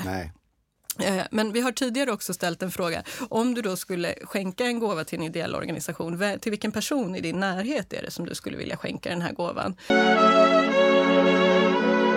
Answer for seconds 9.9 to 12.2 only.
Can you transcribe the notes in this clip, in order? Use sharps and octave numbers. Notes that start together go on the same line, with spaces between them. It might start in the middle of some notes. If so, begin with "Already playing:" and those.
Already playing: F#3 A3 C#4 F#5
E5
F#3 A3 C#4 C#5
C#5
F#3 A3 C#4 B4